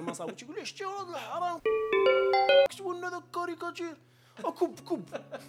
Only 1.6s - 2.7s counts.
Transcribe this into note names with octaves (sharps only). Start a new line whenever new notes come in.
A4
G4
C5
G5
C#5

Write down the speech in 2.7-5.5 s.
كتبوا لنا ذاك كاريكاتير كب كب